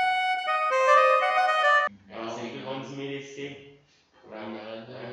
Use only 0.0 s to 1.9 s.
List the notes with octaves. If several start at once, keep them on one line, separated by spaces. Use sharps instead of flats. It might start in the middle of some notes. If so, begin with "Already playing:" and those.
Already playing: F#5
F#5
D#5
C5
D5
D#5
F#5
D#5
F#5
D#5
D5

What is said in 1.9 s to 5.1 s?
Elas sempre vão desmerecer. trabalhando É.